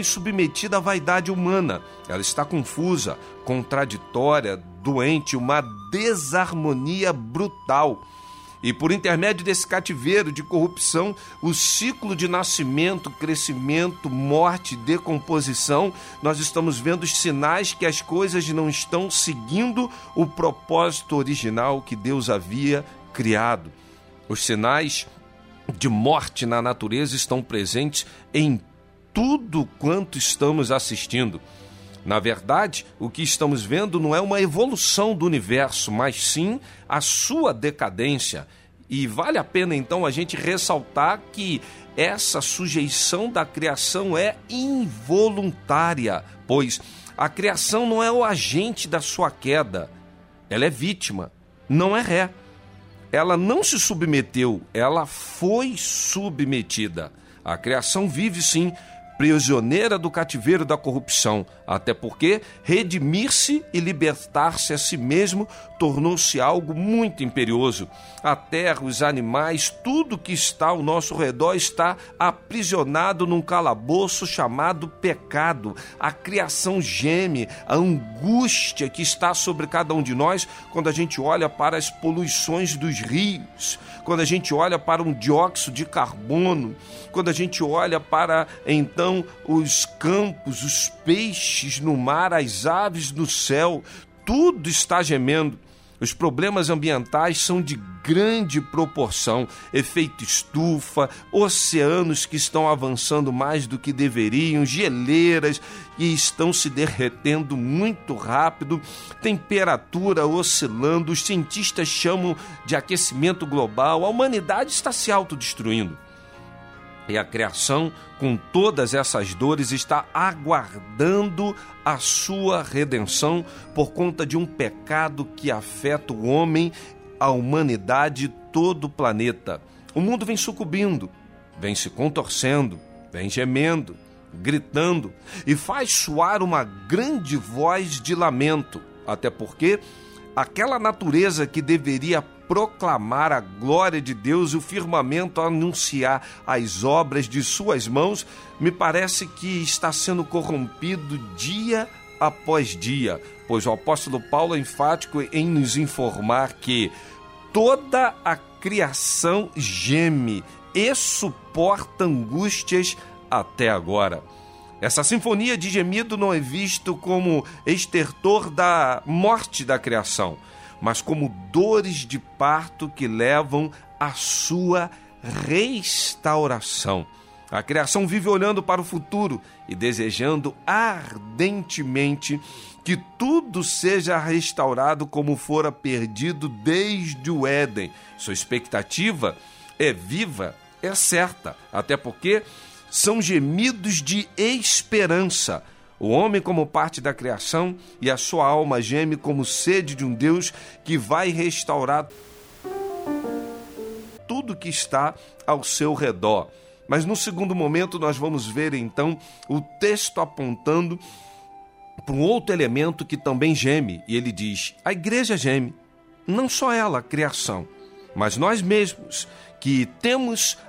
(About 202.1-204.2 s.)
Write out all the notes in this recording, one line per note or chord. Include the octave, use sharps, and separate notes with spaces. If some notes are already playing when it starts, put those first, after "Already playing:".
Already playing: G#4
F#4
G4
F4
D4
A#3
A3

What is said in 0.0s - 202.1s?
submetida à vaidade humana. Ela está confusa, contraditória, doente, uma desarmonia brutal. E por intermédio desse cativeiro de corrupção, o ciclo de nascimento, crescimento, morte, decomposição, nós estamos vendo os sinais que as coisas não estão seguindo o propósito original que Deus havia criado. Os sinais de morte na natureza estão presentes em tudo quanto estamos assistindo. Na verdade, o que estamos vendo não é uma evolução do universo, mas sim a sua decadência. E vale a pena então a gente ressaltar que essa sujeição da criação é involuntária, pois a criação não é o agente da sua queda, ela é vítima, não é ré. Ela não se submeteu, ela foi submetida. A criação vive sim prisioneira do cativeiro da corrupção, até porque redimir-se e libertar-se a si mesmo tornou-se algo muito imperioso. A terra, os animais, tudo que está ao nosso redor está aprisionado num calabouço chamado pecado. A criação geme, a angústia que está sobre cada um de nós quando a gente olha para as poluições dos rios, quando a gente olha para um dióxido de carbono, quando a gente olha para então os campos, os peixes no mar, as aves no céu, tudo está gemendo. Os problemas ambientais são de grande proporção, efeito estufa, oceanos que estão avançando mais do que deveriam, geleiras que estão se derretendo muito rápido, temperatura oscilando, os cientistas chamam de aquecimento global, a humanidade está se autodestruindo. E a criação, com todas essas dores, está aguardando a sua redenção por conta de um pecado que afeta o homem, a humanidade e todo o planeta. O mundo vem sucumbindo, vem se contorcendo, vem gemendo, gritando e faz soar uma grande voz de lamento, até porque aquela natureza que deveria proclamar a glória de Deus e o firmamento anunciar as obras de suas mãos, me parece que está sendo corrompido dia após dia, pois o apóstolo Paulo é enfático em nos informar que toda a criação geme e suporta angústias até agora. Essa sinfonia de gemido não é visto como estertor da morte da criação, mas como dores de parto que levam à sua restauração. A criação vive olhando para o futuro e desejando ardentemente que tudo seja restaurado como fora perdido desde o Éden. Sua expectativa é viva, é certa, até porque são gemidos de esperança. O homem, como parte da criação, e a sua alma geme como sede de um Deus que vai restaurar